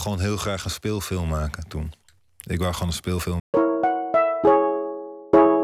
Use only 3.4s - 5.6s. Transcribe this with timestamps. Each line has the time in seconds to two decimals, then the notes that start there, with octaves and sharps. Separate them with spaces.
3.54 E4 A#4 C#5
3.83 F#5
4.14 E5
4.44 E4 G#4 C#5
5.33 E4 G#4 C#5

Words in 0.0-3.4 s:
gewoon heel graag een speelfilm maken toen. Ik wou gewoon een speelfilm